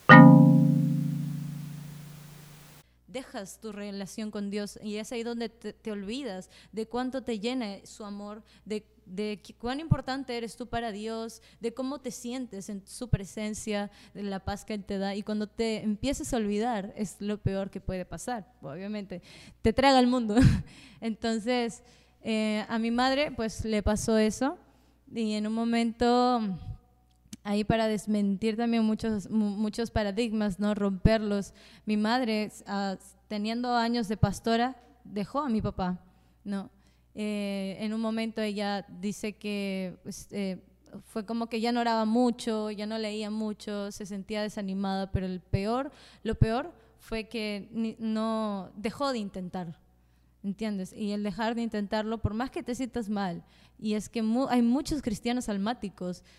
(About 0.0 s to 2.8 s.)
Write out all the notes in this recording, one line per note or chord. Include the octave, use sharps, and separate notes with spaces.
D3 F3 A#3 B3 C#4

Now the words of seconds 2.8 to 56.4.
dejas tu relación con Dios y es ahí donde te, olvidas de cuánto te llena su amor, de, de, cuán importante eres tú para Dios, de cómo te sientes en su presencia, de la paz que Él te da. Y cuando te empieces a olvidar es lo peor que puede pasar, obviamente. Te traga el mundo. Entonces, eh, a mi madre pues le pasó eso y en un momento ahí para desmentir también muchos, muchos paradigmas, ¿no? Romperlos. Mi madre, ah, teniendo años de pastora, dejó a mi papá, ¿no? Eh, en un momento ella dice que pues, eh, fue como que ya no oraba mucho, ya no leía mucho, se sentía desanimada, pero el peor, lo peor fue que no dejó de intentar, ¿entiendes? Y el dejar de intentarlo, por más que te sientas mal, y es que hay muchos cristianos almáticos.